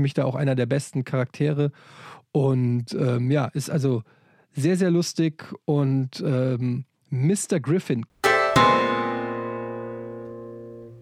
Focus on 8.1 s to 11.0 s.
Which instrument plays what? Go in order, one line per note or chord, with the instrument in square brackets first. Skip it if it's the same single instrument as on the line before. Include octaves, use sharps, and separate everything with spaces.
[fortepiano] G4 A4 C5 [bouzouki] D5 E5 A5
[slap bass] A#2 [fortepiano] G#3 B3 [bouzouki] C4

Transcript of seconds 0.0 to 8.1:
mich da auch einer der besten Charaktere. Und ähm, ja, ist also sehr, sehr lustig und ähm, Mr. Griffin,